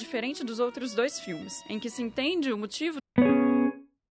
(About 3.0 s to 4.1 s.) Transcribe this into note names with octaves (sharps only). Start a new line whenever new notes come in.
B3 C#4 G#4 C#5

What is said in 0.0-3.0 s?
diferente dos outros dois filmes, em que se entende o motivo